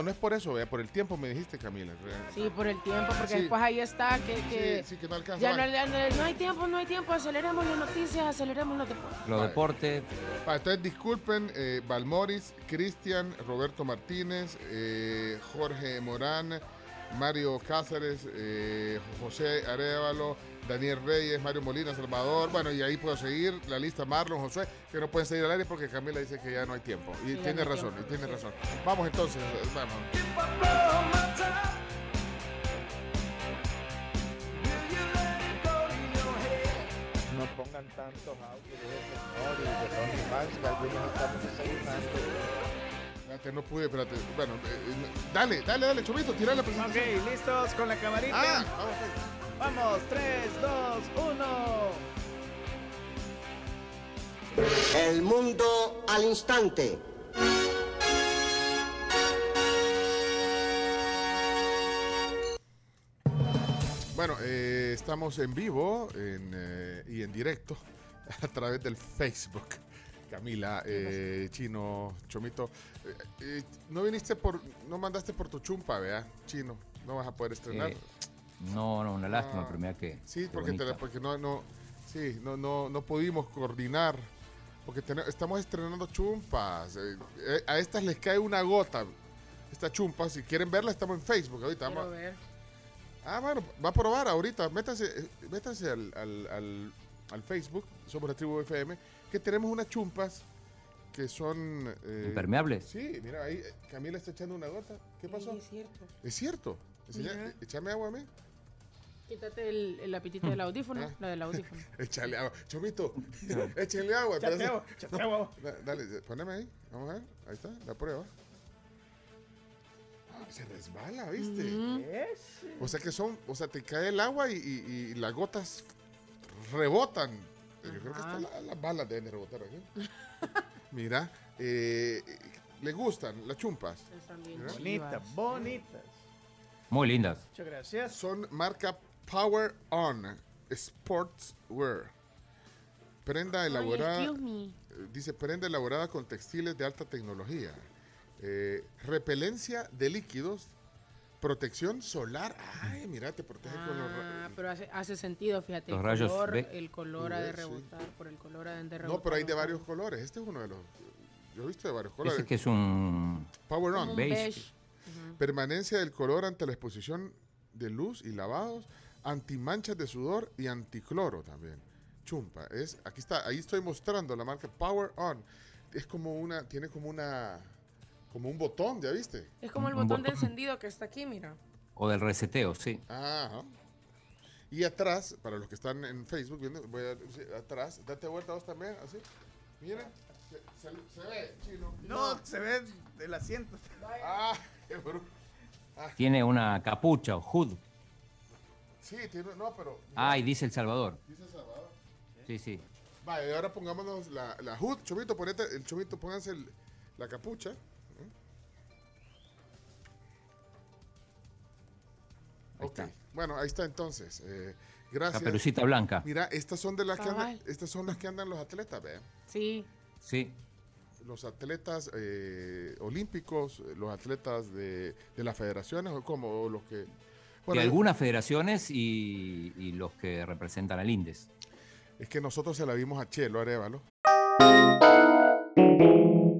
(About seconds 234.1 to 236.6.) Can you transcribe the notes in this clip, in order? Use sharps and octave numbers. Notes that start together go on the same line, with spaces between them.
G4 D#5
C3 G#3 F4 D#5 A#6
B3 D#4 E4 A4 F5 F#5
D3 E3 F#3
E3 F3 G#3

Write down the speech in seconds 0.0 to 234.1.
no. no, es por eso, vea, por el tiempo me dijiste, Camila. Sí, por el tiempo, porque Sí. después ahí está que, que Sí, sí, que no alcanza. ya no, hay tiempo, no hay tiempo, aceleremos las noticias, aceleremos los deportes. Los deportes, entonces disculpen, eh, Valmoris, Cristian, Roberto Martínez, eh, Jorge Morán, Mario Cáceres, eh, José Arevalo, Daniel Reyes, Mario Molina, Salvador, bueno, y ahí puedo seguir la lista, Marlon, Josué, que no pueden seguir al aire porque Camila dice que ya no hay tiempo. Y tiene no razón, tiempo, y tiene sí. razón. Vamos entonces, eh, vamos. No pongan tantos audios de ese señor y de Fans, que algunos estamos desayunando. Espérate, no pude, espérate. Bueno, eh, eh, dale, dale, dale, Chubito, tira la presentación. Ok, listos con la camarita. Ah, Vamos, 3, 2, 1. El mundo al instante. Bueno, eh, estamos en vivo en, eh, y en directo a través del Facebook. Camila, eh, Chino, Chomito, eh, eh, no viniste por, no mandaste por tu chumpa, vea, Chino, no vas a poder estrenar. No, no, una lástima, Ah, pero mira que. Sí, porque, te porque no, no, sí, no, no, no pudimos coordinar, porque tene- estamos estrenando chumpas. a estas les cae una gota, esta chumpa. Si quieren verla, estamos en Facebook ahorita. Quiero vamos a- ver. Ah, bueno, va a probar ahorita. Métanse, métanse al, al, al- al Facebook, somos la tribu FM, que tenemos unas chumpas que son... eh, ¿Impermeables? Sí, mira, ahí eh, Camila está echando una gota. ¿Qué pasó? es cierto. Es cierto. Enseña- échame agua a mí. Quítate el, el lapitita del audífono, Ah. la del audífono. Échale agua. Chomito, échale agua. Échate espérate. agua, échate agua. Da- Dale, poneme ahí. Vamos a ver. Ahí está, la prueba. Ah, Se resbala, ¿viste? O sea que son, o sea, te cae el agua y, y- y las gotas rebotan. Yo creo que hasta la- las balas deben de rebotar aquí. Mira, eh, le gustan las chumpas. Mira. Bonitas, bonitas. Muy lindas. Muchas gracias. Son marca Power On Sportswear. Prenda elaborada. eh, Dice prenda elaborada con textiles de alta tecnología. eh, repelencia de líquidos, protección solar. Ay, mira, te protege con los ra- Ah, pero hace, hace sentido, fíjate. Los el rayos color, B. el color ha de sí. rebotar, por el color ha de rebotar. No, pero hay de varios colores. Este es uno de los. Yo he visto de varios colores. Ese que es un Power on. un beige. Permanencia del color ante la exposición de luz y lavados, antimanchas de sudor y anticloro también. Chumpa, es, aquí está, ahí estoy mostrando la marca Power On. Es como una, tiene como una, como un botón, ¿ya viste? Es como el botón de encendido que está aquí, mira. o del reseteo, sí. Ajá. Y atrás, para los que están en Facebook viendo, voy a, sí, atrás, date vuelta vos también, así. Miren, se, se- se ve, chino. No, se ve el asiento. Ah, qué bruto. Tiene una capucha o hood. Sí, tiene, no, pero. Ah, y dice El Salvador. Dice Salvador. Sí, sí. Vale, ahora pongámonos la, la hood. Chomito, ponete, el chomito, pónganse el- la capucha. Ahí Ok, está. bueno, ahí está entonces. Eh, gracias. Caperucita blanca. Mira, estas son de las que andan, estas son las que andan los atletas, ¿ve? Sí. Sí. Los atletas eh, olímpicos, eh, los atletas de, de las federaciones, o como o los que. de algunas federaciones y, y los que representan al INDES. Es que nosotros se la vimos a Chelo Arevalo.